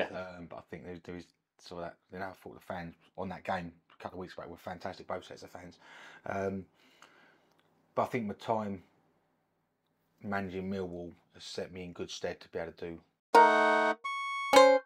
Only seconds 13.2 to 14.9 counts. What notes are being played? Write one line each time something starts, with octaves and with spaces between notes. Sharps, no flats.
A3 D#4 A#4 F#5 A#5
C#6
C#4 C5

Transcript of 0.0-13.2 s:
Um, but I think there, there is sort of that. You know, I thought the fans on that game a couple of weeks back were fantastic. Both sets of fans. Um, but I think my time managing Millwall has set me in good stead to be able to do